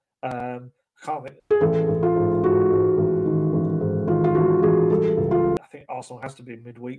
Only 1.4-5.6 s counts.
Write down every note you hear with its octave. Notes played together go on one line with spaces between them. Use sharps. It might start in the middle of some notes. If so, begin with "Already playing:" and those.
G#4
A1 A4
A1
F4
G#2
G#2 F#4
G#2
A1
D#3
A1
G#2
D#3 F4
F4
A1 F#4
A1 G#4
G3 A4
C#2
F4